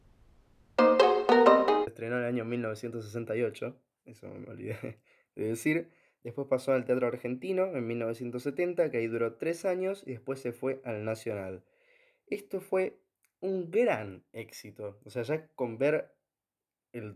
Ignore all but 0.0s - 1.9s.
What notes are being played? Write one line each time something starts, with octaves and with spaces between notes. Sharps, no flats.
A#3 D#4 C5
F#4 G#4 C5
B3 A#4
G3 C4 D#5
D#4 G#4